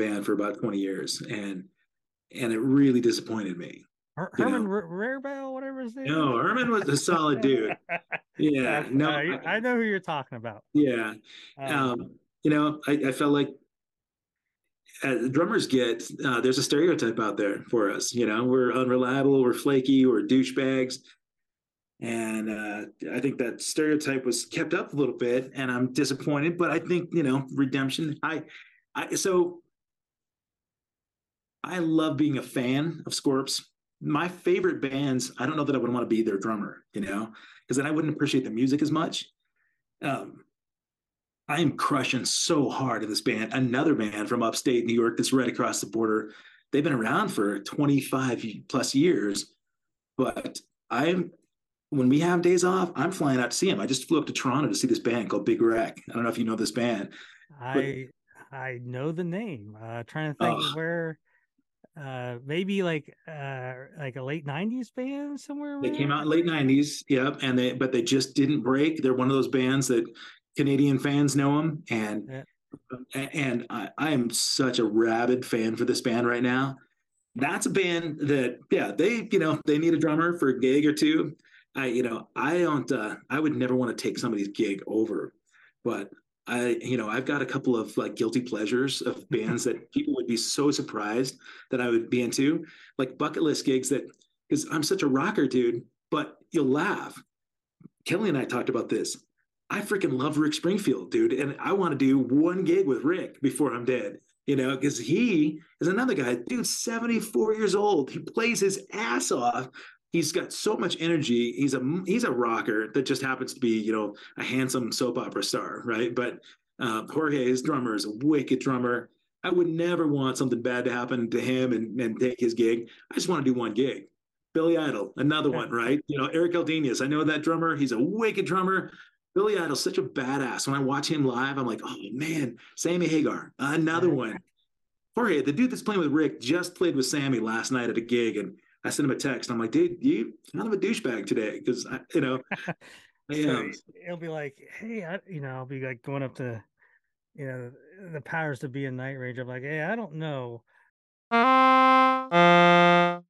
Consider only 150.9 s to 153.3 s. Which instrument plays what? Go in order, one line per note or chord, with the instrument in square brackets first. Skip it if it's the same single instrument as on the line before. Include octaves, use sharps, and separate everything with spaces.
[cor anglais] A#3
C4
F3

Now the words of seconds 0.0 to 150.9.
band for about 20 years, and and it really disappointed me. Her- Herman R- Rarebell, whatever his name. No, Herman was a solid dude. Yeah, no, uh, I, I, know who you're talking about. Yeah, um, um, you know, I, I felt like uh, drummers get uh, there's a stereotype out there for us. You know, we're unreliable, we're flaky, we're douchebags and uh, I think that stereotype was kept up a little bit, and I'm disappointed. But I think you know redemption. I, I so I love being a fan of Scorps. My favorite bands. I don't know that I would want to be their drummer, you know, because then I wouldn't appreciate the music as much. Um, I am crushing so hard in this band. Another band from upstate New York that's right across the border. They've been around for 25 plus years, but I'm when we have days off, I'm flying out to see him. I just flew up to Toronto to see this band called Big Wreck. I don't know if you know this band. I but, I know the name. Uh, trying to think uh, where uh maybe like uh like a late 90s band somewhere they came out in late 90s yep and they but they just didn't break they're one of those bands that canadian fans know them and yeah. and I, I am such a rabid fan for this band right now that's a band that yeah they you know they need a drummer for a gig or two i you know i don't uh, i would never want to take somebody's gig over but I, you know, I've got a couple of like guilty pleasures of bands that people would be so surprised that I would be into, like bucket list gigs that, because I'm such a rocker dude, but you'll laugh. Kelly and I talked about this. I freaking love Rick Springfield, dude. And I want to do one gig with Rick before I'm dead, you know, because he is another guy, dude, 74 years old. He plays his ass off, he's got so much energy. He's a he's a rocker that just happens to be you know a handsome soap opera star, right? But uh, Jorge, his drummer, is a wicked drummer. I would never want something bad to happen to him and, and take his gig. I just want to do one gig. Billy Idol, another one, right? You know, Erik Eldenius. I know that drummer. He's a wicked drummer. Billy Idol's such a badass. When I watch him live, I'm like, oh man, Sammy Hagar, another one. Jorge, the dude that's playing with Rick, just played with Sammy last night at a gig, and I sent him a text. I'm like, dude, you kind of a douchebag today because you know. so it'll be like, hey, I, you know, I'll be like going up to, you know, the powers to be in Night Range. I'm like, hey, I don't know